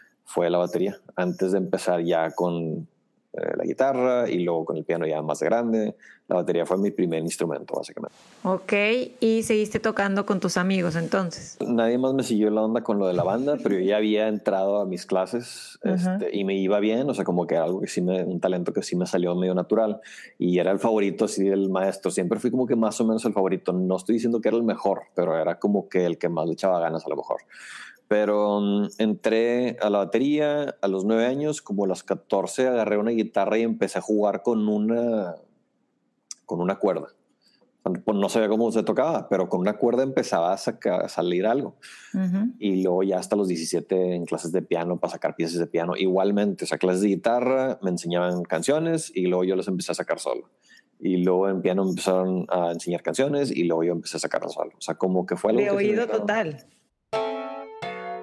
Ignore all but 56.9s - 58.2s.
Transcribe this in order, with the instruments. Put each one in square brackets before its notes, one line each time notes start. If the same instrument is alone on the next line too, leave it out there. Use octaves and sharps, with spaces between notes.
[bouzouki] C4 C#4 E5 [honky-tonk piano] A4
[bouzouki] F#3 B3 A4 [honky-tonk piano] F5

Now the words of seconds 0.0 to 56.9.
fue la batería. Antes de empezar ya con la guitarra y luego con el piano ya más grande. La batería fue mi primer instrumento, básicamente. Ok, y seguiste tocando con tus amigos entonces. Nadie más me siguió la onda con lo de la banda, pero yo ya había entrado a mis clases este, y me iba bien, o sea, como que era algo que sí me, un talento que sí me salió medio natural y era el favorito así del maestro. Siempre fui como que más o menos el favorito. No estoy diciendo que era el mejor, pero era como que el que más le echaba ganas a lo mejor. Pero um, entré a la batería a los nueve años, como a los 14 agarré una guitarra y empecé a jugar con una, con una cuerda. Pues no sabía cómo se tocaba, pero con una cuerda empezaba a, sacar, salir algo. Y luego ya hasta los 17 en clases de piano para sacar piezas de piano. Igualmente, o sea, clases de guitarra, me enseñaban canciones y luego yo las empecé a sacar solo. Y luego en piano empezaron a enseñar canciones y luego yo empecé a sacarlas solo. O sea, como que fue algo... De oído total.